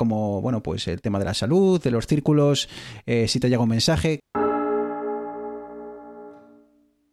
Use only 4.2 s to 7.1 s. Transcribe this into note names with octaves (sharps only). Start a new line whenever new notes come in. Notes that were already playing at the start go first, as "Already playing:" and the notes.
A#1 G#4 E6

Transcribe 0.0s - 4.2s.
cómo, bueno, pues el tema de la salud, de los círculos, eh, si te llega un mensaje.